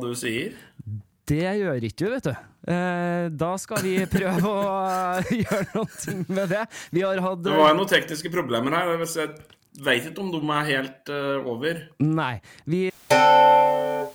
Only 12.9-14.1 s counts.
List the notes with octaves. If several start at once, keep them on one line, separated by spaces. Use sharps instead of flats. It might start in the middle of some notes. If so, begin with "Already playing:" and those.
D3 C4 A4